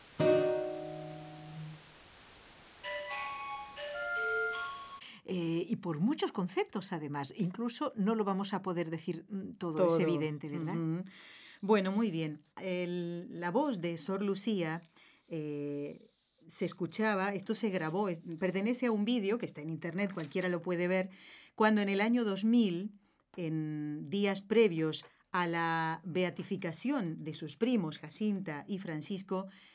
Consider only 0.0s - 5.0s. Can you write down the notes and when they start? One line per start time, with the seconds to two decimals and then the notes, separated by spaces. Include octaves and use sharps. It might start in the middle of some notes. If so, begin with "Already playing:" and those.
0.20 D#3 D4 D#4 F#4
2.84 D5 B5
3.10 G#5 C#6
3.77 D5
3.95 F5
4.16 A4
4.52 C#6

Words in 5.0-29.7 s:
eh, y por muchos conceptos además. Incluso no lo vamos a poder decir mm, todo, es evidente, ¿verdad? Bueno, muy bien. El- la voz de Sor Lucía eh, se escuchaba, esto se grabó, es- pertenece a un vídeo que está en internet, cualquiera lo puede ver, cuando en el año 2000, en días previos a la beatificación de sus primos Jacinta y Francisco,